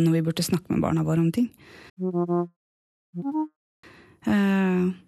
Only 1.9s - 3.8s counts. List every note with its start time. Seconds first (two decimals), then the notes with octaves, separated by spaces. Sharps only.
1.98 F#3
2.12 F3
2.27 F3
3.14 F3
3.23 C#4
3.33 D#4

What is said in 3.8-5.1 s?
Eh,